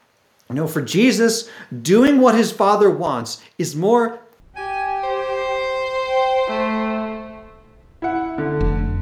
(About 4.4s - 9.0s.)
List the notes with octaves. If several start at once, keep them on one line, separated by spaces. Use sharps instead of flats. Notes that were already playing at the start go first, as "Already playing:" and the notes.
G4 G#5
C5
G5
A3
E4 F#5
D3
F1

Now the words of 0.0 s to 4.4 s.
You know, for Jesus, doing what his Father wants is more,